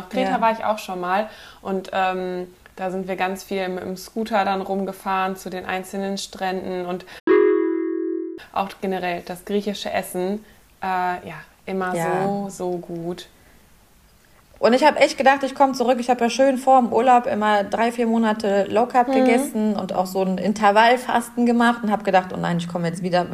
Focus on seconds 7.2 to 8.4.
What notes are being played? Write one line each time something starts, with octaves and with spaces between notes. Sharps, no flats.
E4 F#4 G#4